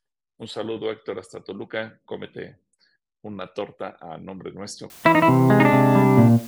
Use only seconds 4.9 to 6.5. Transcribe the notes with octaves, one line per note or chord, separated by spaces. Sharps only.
E3 E4
D#4
E4
C3
G#3
D#4
D4
C3
G3
A#2